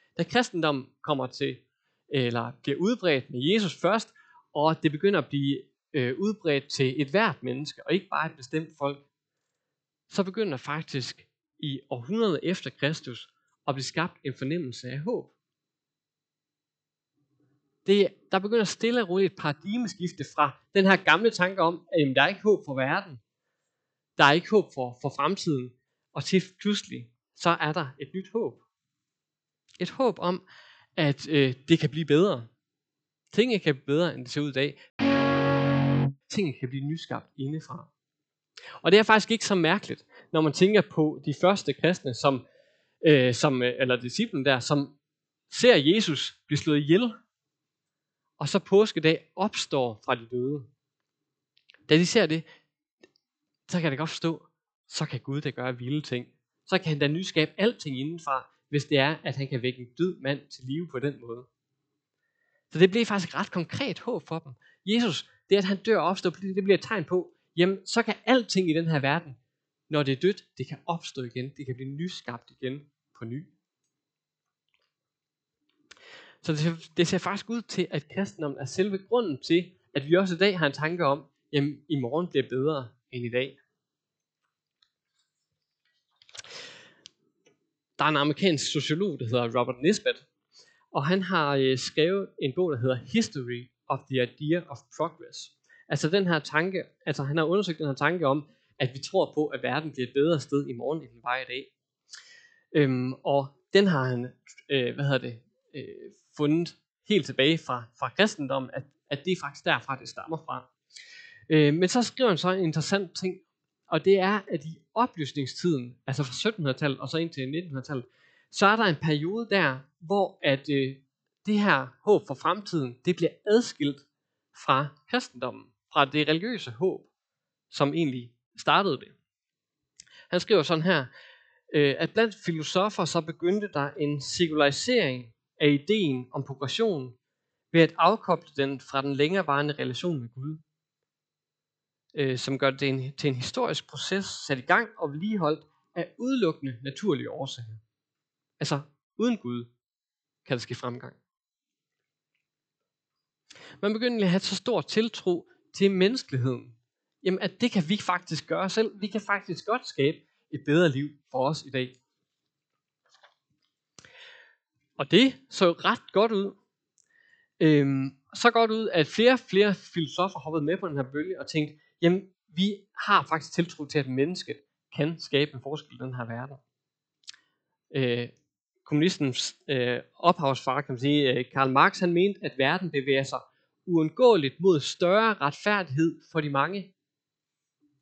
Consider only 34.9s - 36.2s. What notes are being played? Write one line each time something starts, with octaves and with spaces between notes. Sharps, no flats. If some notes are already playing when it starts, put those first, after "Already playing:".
C#3 A#3 C#4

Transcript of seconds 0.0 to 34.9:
Da kristendommen kommer til, eller bliver udbredt med Jesus først, og det begynder at blive øh, udbredt til et hvert menneske, og ikke bare et bestemt folk, så begynder faktisk i århundrede efter Kristus at blive skabt en fornemmelse af håb. Det, der begynder stille og roligt et paradigmeskifte fra den her gamle tanke om, at jamen, der er ikke håb for verden. Der er ikke håb for, for fremtiden. Og til pludselig, så er der et nyt håb. Et håb om, at øh, det kan blive bedre. Tingene kan blive bedre, end det ser ud i dag.